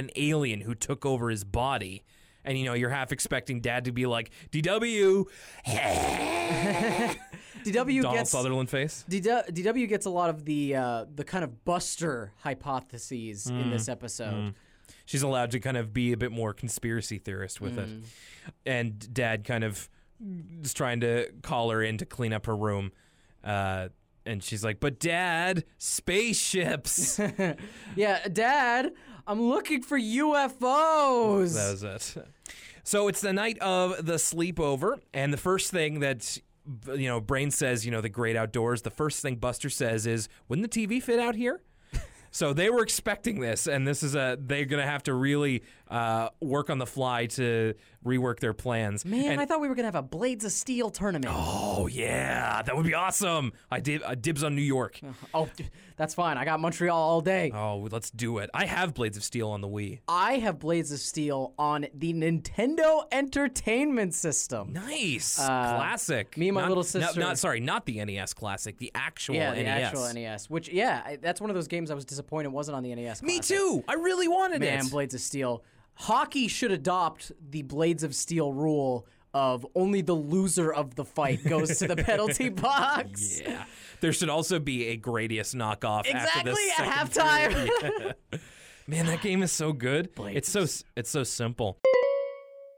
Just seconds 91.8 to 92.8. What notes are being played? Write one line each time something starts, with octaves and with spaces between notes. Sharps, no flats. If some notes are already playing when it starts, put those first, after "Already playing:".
C5
B4
C#5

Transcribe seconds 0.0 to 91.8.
an alien who took over his body? And you know, you're half expecting dad to be like, DW, DW Donald gets Sutherland face. DW, gets a lot of the uh, the kind of Buster hypotheses in this episode. She's allowed to kind of be a bit more conspiracy theorist with it. And dad kind of is trying to call her in to clean up her room. Uh, and she's like, But dad, spaceships. Yeah, Dad, I'm looking for UFOs. That was it. So it's the night of the sleepover. And the first thing that. You know, Brain says, you know, the great outdoors. The first thing Buster says is, wouldn't the TV fit out here? So they were expecting this, and this is a they're going to have to really uh, work on the fly to rework their plans. Man, And- I thought we were gonna have a Blades of Steel tournament. oh yeah, that would be awesome. I did uh, dibs on New York. Oh, that's fine. I got Montreal all day. Oh, let's do it. I have Blades of Steel on the Wii. I have Blades of Steel on the Nintendo Entertainment System. Nice, classic. me and my Not- little not- sister- Not, sorry, not the NES classic, the actual Yeah, the NES. actual NES. Which, yeah, that's one of those games I was disappointed it wasn't on the NES. Me Classic. too. I really wanted Man, it. Blades of Steel. Hockey should adopt the Blades of Steel rule of only the loser of the fight goes to the penalty box. yeah. There should also be a Gradius knockoff after Exactly the at second halftime. Man, that game is so good. It's so it's so simple.